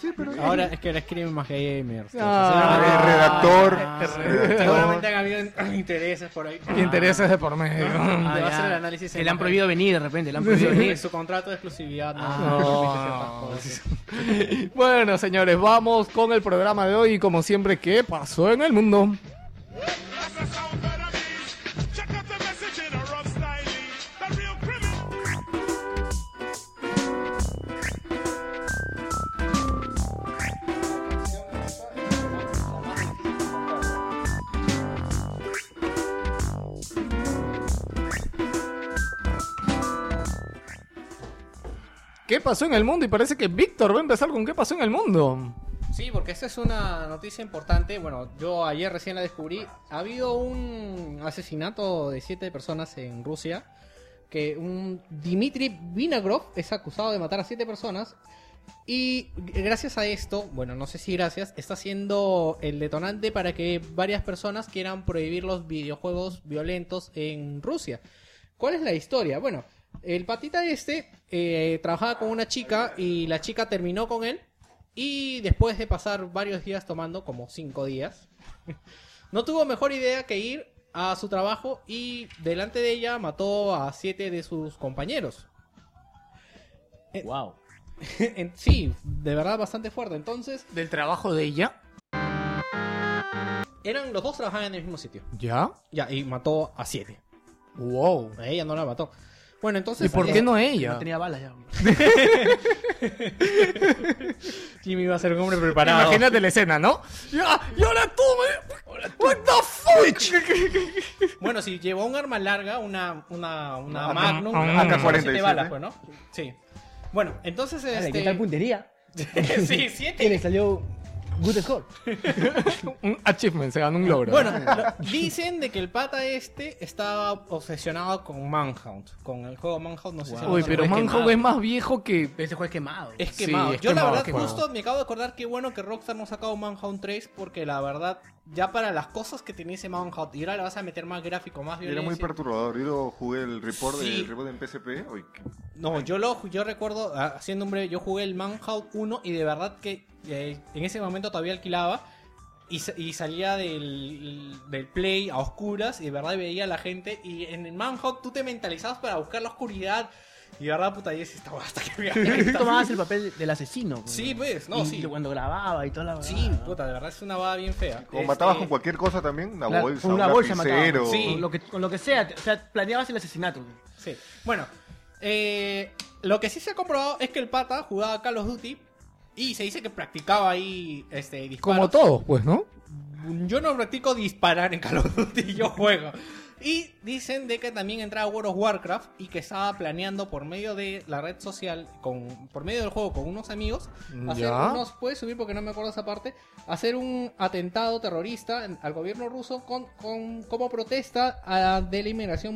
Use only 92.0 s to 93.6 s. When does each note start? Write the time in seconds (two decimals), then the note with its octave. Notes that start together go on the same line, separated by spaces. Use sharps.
92.13 D#2 D3 G3 C5
92.58 C5
92.72 G#2 F3 G#3 A#4
93.03 G#4
93.17 G4
93.32 G#2 G3 A#4
93.47 A#4